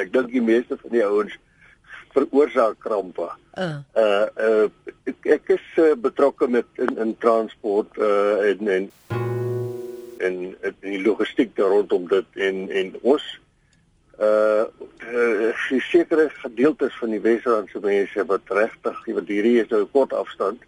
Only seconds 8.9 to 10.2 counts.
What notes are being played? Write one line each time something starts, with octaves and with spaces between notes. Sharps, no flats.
A#2 G#3 B3 F#4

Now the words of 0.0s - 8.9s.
Ek dink die meeste van die ouens veroorsaak krampe. Uh uh, uh ek, ek is uh, betrokke met in in transport uh en en